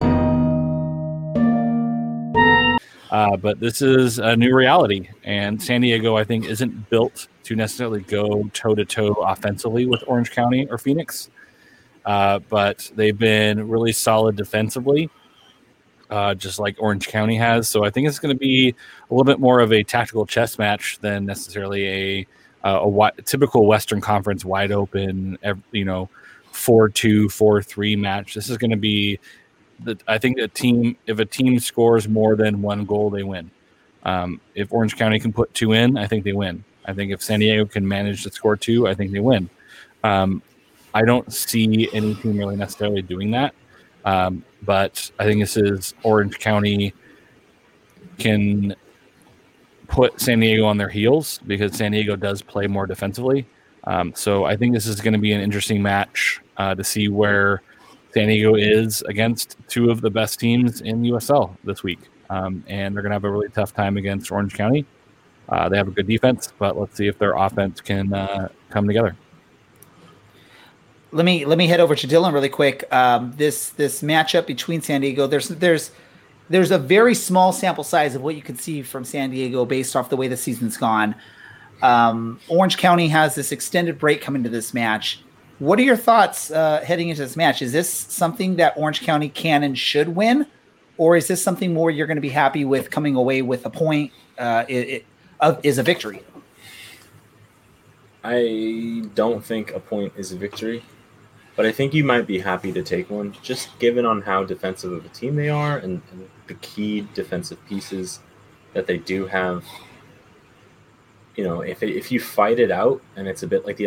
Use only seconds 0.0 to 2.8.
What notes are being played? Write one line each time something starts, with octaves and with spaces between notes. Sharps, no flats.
F1 D#3 B3 D#5
A#3 D5
F#1 B3 A4 A#5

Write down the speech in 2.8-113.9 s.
Uh, but this is a new reality, and San Diego, I think, isn't built to necessarily go toe to toe offensively with Orange County or Phoenix. Uh, but they've been really solid defensively, uh, just like Orange County has. So I think it's going to be a little bit more of a tactical chess match than necessarily a a, a typical Western Conference wide open, you know, four two, four three match. This is going to be the, I think a team if a team scores more than one goal, they win. Um, if Orange County can put two in, I think they win. I think if San Diego can manage to score two, I think they win. Um, I don't see any team really necessarily doing that, um, but I think this is Orange County can put San Diego on their heels because San Diego does play more defensively. Um, so I think this is going to be an interesting match uh, to see where San Diego is against two of the best teams in USL this week, um, and they're going to have a really tough time against Orange County. Uh, they have a good defense, but let's see if their offense can uh, come together. Let me let me head over to Dylan really quick. Um, this this matchup between San Diego, there's there's there's a very small sample size of what you can see from San Diego based off the way the season's gone. Um, Orange County has this extended break coming to this match. What are your thoughts uh, heading into this match? Is this something that Orange County can and should win, or is this something more you're going to be happy with coming away with a point? Uh, it, it uh, is a victory. I don't think a point is a victory, but I think you might be happy to take one, just given on how defensive of a team they are and, and the key defensive pieces that they do have you know, if it, if you fight it out and it's a bit like the